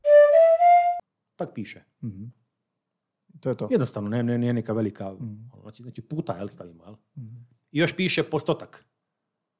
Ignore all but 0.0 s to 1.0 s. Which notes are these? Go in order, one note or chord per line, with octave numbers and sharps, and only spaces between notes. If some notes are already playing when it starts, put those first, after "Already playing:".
D5
E5
F5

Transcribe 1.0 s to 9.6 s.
Tak piše. to je to. Jednostavno, ne, ne, nije neka velika, ono, znači, znači puta, jel, stavimo, jel. I još piše postotak